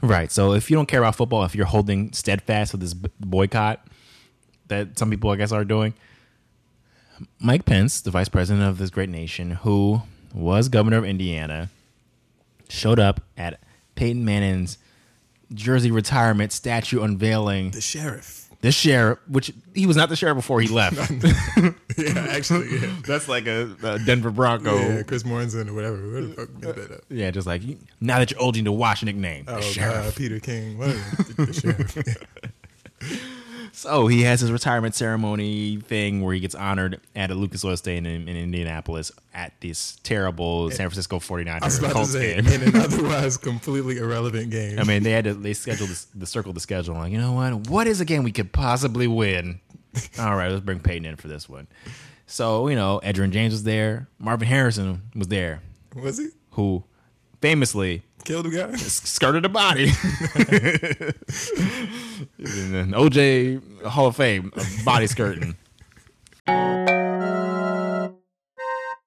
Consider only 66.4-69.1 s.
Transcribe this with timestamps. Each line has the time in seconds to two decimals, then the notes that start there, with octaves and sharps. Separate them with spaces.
66.48 D2 B2 F#3 G#5 A#5
66.87 C#5 D#5 F5 D7
67.20 G#3 E5 F6
68.59 C5 A#5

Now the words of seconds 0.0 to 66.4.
Right. So if you don't care about football, if you're holding steadfast with this b- boycott that some people, I guess, are doing, Mike Pence, the vice president of this great nation, who was governor of Indiana, showed up at Peyton Manning's jersey retirement statue unveiling. The sheriff. The sheriff, which he was not the sheriff before he left. yeah, actually, yeah. That's like a, a Denver Bronco. Yeah, Chris Mortensen or whatever. Where the fuck made that up? Yeah, just like now that you're old, you need to watch a nickname. The Oh, sheriff. uh, Peter King. What? The sheriff. Yeah. So oh, he has his retirement ceremony thing where he gets honored at a Lucas Oil Stadium in, in Indianapolis at this terrible San Francisco 49ers I was about to Colts say, game. in an otherwise completely irrelevant game. I mean, they had to they scheduled this, the circle the schedule. Like, you know what? What is a game we could possibly win? All right, let's bring Peyton in for this one. So you know, Edgerrin James was there. Marvin Harrison was there, was he who famously killed a guy? skirted a body. and then OJ Hall of Fame body skirting.